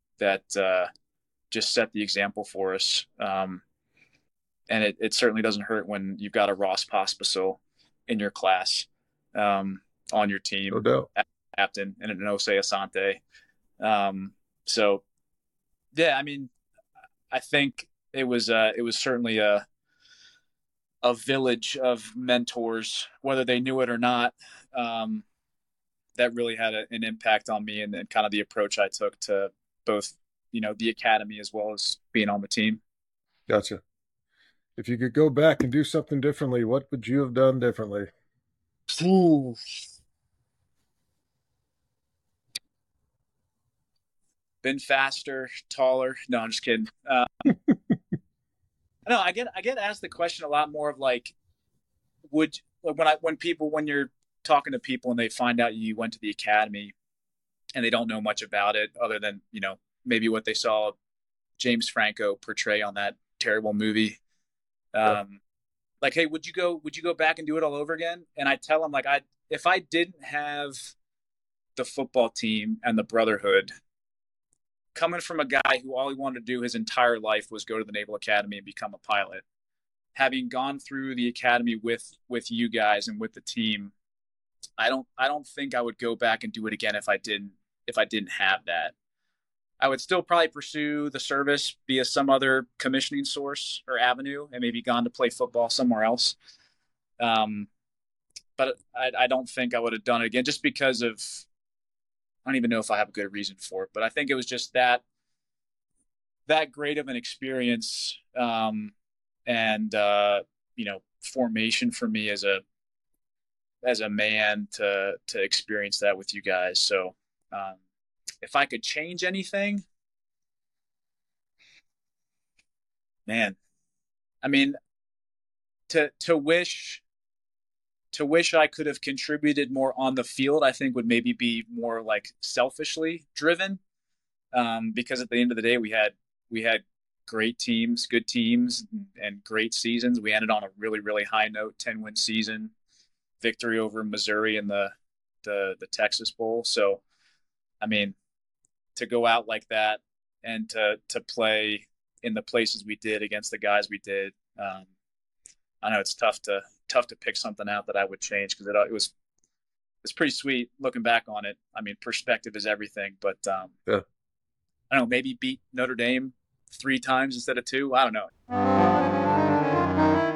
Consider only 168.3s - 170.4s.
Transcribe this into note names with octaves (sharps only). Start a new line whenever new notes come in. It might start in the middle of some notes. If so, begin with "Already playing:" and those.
G2 B3
C4
F3 B3
D4
G2 C#4
C#4
D3 D4
D#4
D#3 D4
C#4
F#2 F4
D#3 D#4
E4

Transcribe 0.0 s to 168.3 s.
that uh, just set the example for us. Um, and it, it certainly doesn't hurt when you've got a Ross Pospisil in your class um, on your team, no doubt. captain, and an Osei Asante. Um, so, yeah, I mean, I think it was uh, it was certainly a a village of mentors, whether they knew it or not, um, that really had a, an impact on me and, and kind of the approach I took to both, you know, the academy as well as being on the team. Gotcha. If you could go back and do something differently, what would you have done differently? Ooh. Been faster, taller. No, I'm just kidding. Uh, know I get I get asked the question a lot more of like, would when I when people when you're talking to people and they find out you went to the academy, and they don't know much about it other than you know maybe what they saw James Franco portray on that terrible movie. Um, like, hey, would you go? Would you go back and do it all over again? And I tell them like, I if I didn't have the football team and the brotherhood coming from a guy who all he wanted to do his entire life was go to the Naval Academy and become a pilot. Having gone through the academy with with you guys and with the team, I don't I don't think I would go back and do it again if I didn't if I didn't have that. I would still probably pursue the service via some other commissioning source or avenue and maybe gone to play football somewhere else. Um, but I, I don't think I would have done it again just because of I don't even know if I have a good reason for it, but I think it was just that that great of an experience um, and uh, you know formation for me as a as a man to to experience that with you guys. So um, if I could change anything, man, I mean, to to wish to wish I could have contributed more on the field, I think would maybe be more like selfishly driven. Um, because at the end of the day, we had we had great teams, good teams, and great seasons. We ended on a really really high note, ten win season, victory over Missouri in the the the Texas Bowl. So, I mean, to go out like that and to to play in the places we did against the guys we did. Um, I know it's tough to tough to pick something out that I would change because it, it was it's pretty sweet looking back on it. I mean, perspective is everything, but um, yeah, I don't know, maybe beat Notre Dame three times instead of two. I don't know.